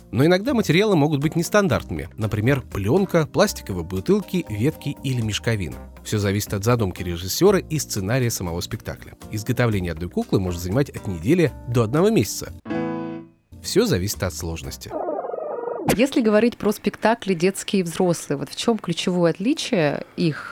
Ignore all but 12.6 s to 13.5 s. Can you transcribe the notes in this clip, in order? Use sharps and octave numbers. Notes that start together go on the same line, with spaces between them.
A2 E3 B3